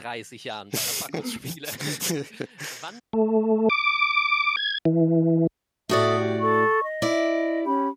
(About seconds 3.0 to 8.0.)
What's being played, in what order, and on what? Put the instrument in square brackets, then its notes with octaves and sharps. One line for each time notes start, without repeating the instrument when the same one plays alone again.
[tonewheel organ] A3
D6
G#6
E3
[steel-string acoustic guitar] A2 F#4 D5 [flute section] A4 E5 D#6
[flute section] G4
A4 C#6
D#5
[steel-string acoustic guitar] E4 D5
[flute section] C#4 G4 B5